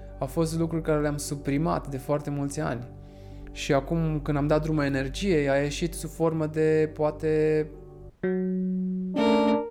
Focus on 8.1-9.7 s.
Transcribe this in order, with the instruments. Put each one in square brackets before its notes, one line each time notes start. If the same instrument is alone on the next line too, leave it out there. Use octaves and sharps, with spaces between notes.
[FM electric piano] F#3
[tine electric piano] A3 C#4 [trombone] D4 [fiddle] A#4